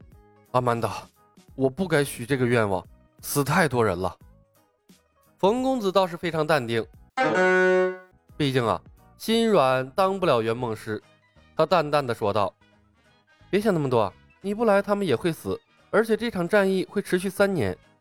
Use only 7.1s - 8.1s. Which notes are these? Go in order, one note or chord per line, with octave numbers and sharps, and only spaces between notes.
C4
D#3
A2
F#3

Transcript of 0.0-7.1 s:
阿曼达，我不该许这个愿望，死太多人了。冯公子倒是非常淡定，